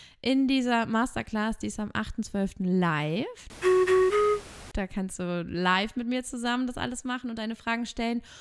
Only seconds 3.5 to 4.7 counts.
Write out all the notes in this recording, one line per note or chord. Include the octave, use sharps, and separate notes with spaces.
F#4
F#4
G#4